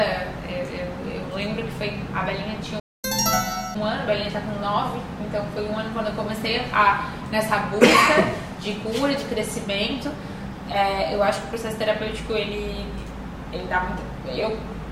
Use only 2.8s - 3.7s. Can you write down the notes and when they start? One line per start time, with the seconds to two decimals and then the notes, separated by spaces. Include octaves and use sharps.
3.04 C5
3.12 A5
3.19 A#5
3.26 E5
3.33 F#5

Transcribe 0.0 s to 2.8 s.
é, eu, eu, lembro que foi, a Belinha tinha